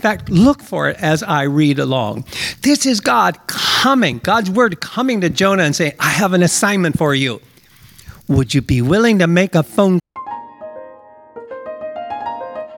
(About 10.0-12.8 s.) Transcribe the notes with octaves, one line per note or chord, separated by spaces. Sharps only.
C6
G#5
A#5
D#5
C5
A#4
C5
D#5
D#5
F5
G#5
G#5
A#5
C5
D#5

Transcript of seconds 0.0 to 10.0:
fact, look for it as I read along. This is God coming, God's word coming to Jonah and saying, I have an assignment for you. Would you be willing to make a phone